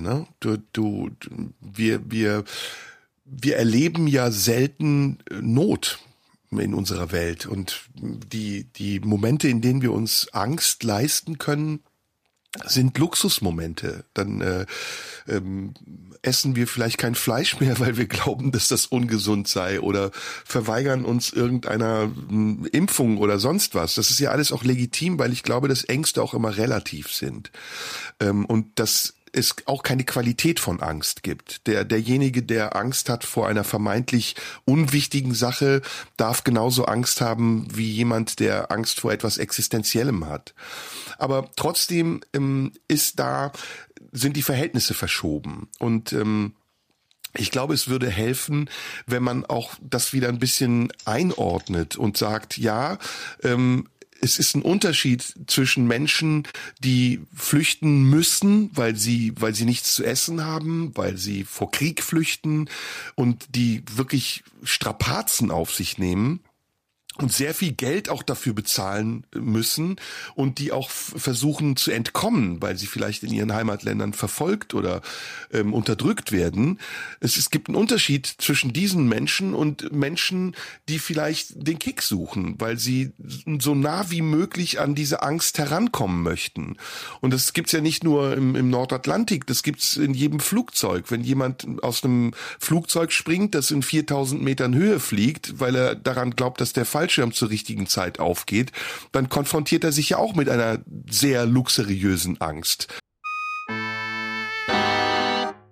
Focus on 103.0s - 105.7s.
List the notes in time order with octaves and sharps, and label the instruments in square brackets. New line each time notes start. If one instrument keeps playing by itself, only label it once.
[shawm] D#6
[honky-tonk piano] A2 [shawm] A4
[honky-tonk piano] D2 G#2 [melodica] D#4 G4 [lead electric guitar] B4 F#5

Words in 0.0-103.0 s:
Ne? Du, du, wir, wir, wir erleben ja selten Not in unserer Welt und die, die Momente, in denen wir uns Angst leisten können, sind Luxusmomente. Dann äh, ähm, essen wir vielleicht kein Fleisch mehr, weil wir glauben, dass das ungesund sei oder verweigern uns irgendeiner äh, Impfung oder sonst was. Das ist ja alles auch legitim, weil ich glaube, dass Ängste auch immer relativ sind. Ähm, und das es auch keine Qualität von Angst gibt. Der, derjenige, der Angst hat vor einer vermeintlich unwichtigen Sache, darf genauso Angst haben wie jemand, der Angst vor etwas Existenziellem hat. Aber trotzdem ähm, ist da, sind die Verhältnisse verschoben und ähm, ich glaube, es würde helfen, wenn man auch das wieder ein bisschen einordnet und sagt, ja, ähm, es ist ein Unterschied zwischen Menschen, die flüchten müssen, weil sie, weil sie nichts zu essen haben, weil sie vor Krieg flüchten und die wirklich Strapazen auf sich nehmen und sehr viel Geld auch dafür bezahlen müssen und die auch versuchen zu entkommen, weil sie vielleicht in ihren Heimatländern verfolgt oder ähm, unterdrückt werden. Es, es gibt einen Unterschied zwischen diesen Menschen und Menschen, die vielleicht den Kick suchen, weil sie so nah wie möglich an diese Angst herankommen möchten. Und das gibt's ja nicht nur im, im Nordatlantik, das gibt's in jedem Flugzeug. Wenn jemand aus einem Flugzeug springt, das in 4000 Metern Höhe fliegt, weil er daran glaubt, dass der Fall Fallschirm zur richtigen Zeit aufgeht, dann konfrontiert er sich ja auch mit einer sehr luxuriösen Angst.